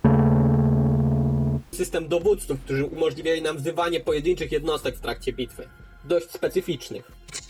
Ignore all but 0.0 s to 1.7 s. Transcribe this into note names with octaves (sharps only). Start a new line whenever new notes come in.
D#2 C#3 A3